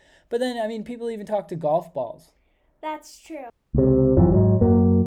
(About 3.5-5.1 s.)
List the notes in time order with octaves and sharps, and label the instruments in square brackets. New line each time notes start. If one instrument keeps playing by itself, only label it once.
[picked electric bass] C#2 C3
G1 F#2 E3 F3
G#2 F#3
F#2 F#3 A#3